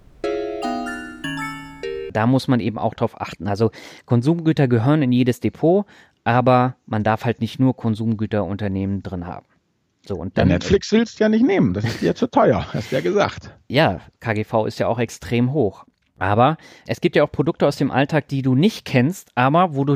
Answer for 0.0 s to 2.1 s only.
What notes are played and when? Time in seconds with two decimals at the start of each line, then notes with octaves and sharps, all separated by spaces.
0.24 E4 F4 G#4 C#5 E5 F5
0.62 B3 D#4 F5 G5 D#6 F7
0.86 F6 F#6 A6
1.24 D#3 C#4 G#6 A6 F7 F#7
1.37 A5 E6 A6 C#7
1.83 G4 A#4